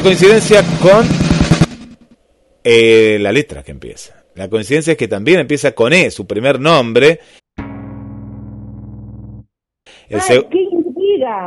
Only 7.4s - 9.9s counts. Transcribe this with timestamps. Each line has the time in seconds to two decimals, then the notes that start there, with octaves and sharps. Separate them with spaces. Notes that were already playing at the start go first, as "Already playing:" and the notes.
7.58 B1 G#2 C#4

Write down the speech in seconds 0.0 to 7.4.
coincidencia con eh, la letra que empieza. La coincidencia es que también empieza con E, su primer nombre.